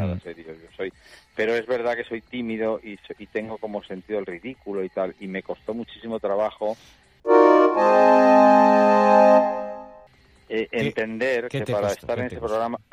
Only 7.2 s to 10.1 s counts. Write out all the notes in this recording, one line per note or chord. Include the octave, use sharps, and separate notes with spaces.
D#4 F4 F#4 A#4 D5
G#3 C4 C5 D#5 G#5 A5